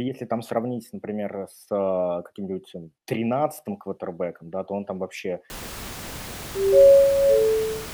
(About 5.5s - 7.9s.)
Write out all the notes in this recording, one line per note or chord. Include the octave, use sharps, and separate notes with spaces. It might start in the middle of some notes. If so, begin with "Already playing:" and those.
G4
C#5
A4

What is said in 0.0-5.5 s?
если там сравнить, например, с э, каким-нибудь 13-м квотербеком, да, то он там вообще